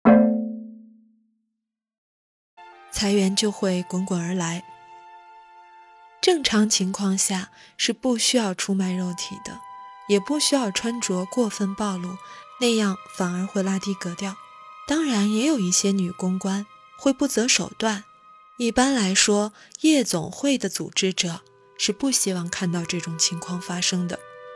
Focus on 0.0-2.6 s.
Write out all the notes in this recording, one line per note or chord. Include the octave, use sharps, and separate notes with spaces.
A3 B3 A4 C5 D5 F5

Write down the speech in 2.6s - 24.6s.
财源就会滚滚而来。正常情况下是不需要出卖肉体的，也不需要穿着过分暴露，那样反而会拉低格调。当然，也有一些女公关会不择手段。一般来说，夜总会的组织者。是不希望看到这种情况发生的，